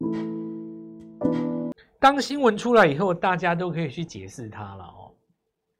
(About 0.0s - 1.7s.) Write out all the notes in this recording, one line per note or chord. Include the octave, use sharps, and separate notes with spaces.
E3 A3 E4
E3 B3 D4 B4 D5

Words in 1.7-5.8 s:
当新闻出来以后，大家都可以去解释它了哦。